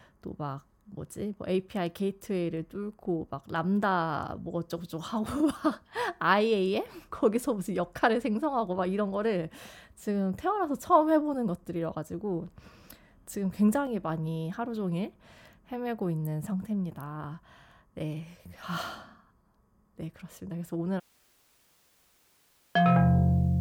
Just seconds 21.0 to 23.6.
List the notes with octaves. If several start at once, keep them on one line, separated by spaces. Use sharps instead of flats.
F3
C3
E2